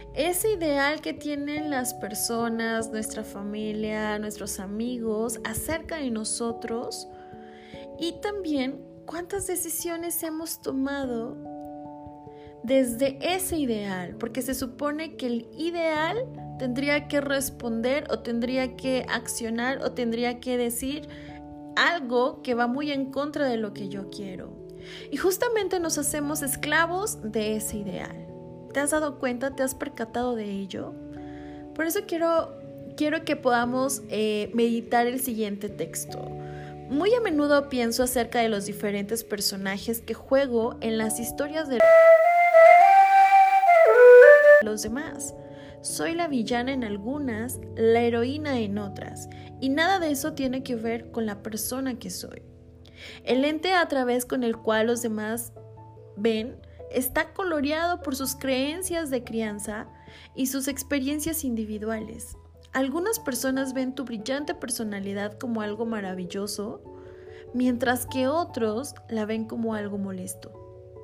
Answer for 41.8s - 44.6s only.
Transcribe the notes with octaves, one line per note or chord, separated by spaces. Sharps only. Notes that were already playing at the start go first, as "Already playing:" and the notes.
Already playing: E5
F5
E5
F5
G5
F5
E5
A4
B4
D5
D5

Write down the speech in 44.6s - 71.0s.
los demás. Soy la villana en algunas, la heroína en otras, y nada de eso tiene que ver con la persona que soy. El ente a través con el cual los demás ven está coloreado por sus creencias de crianza y sus experiencias individuales. Algunas personas ven tu brillante personalidad como algo maravilloso, mientras que otros la ven como algo molesto.